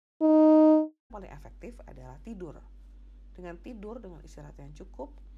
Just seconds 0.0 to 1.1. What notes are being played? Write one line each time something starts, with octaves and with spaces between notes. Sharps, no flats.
D#4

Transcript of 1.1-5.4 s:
paling efektif adalah tidur. Dengan tidur, dengan istirahat yang cukup,